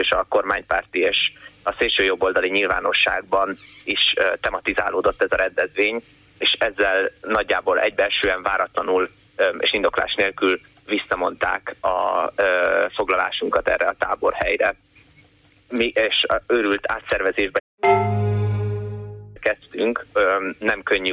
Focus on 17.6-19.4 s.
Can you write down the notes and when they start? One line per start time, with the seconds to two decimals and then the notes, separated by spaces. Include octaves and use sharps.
17.83 G#1 G#3 G4 F5 A5 C7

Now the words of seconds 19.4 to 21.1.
kezdtünk, nem könnyű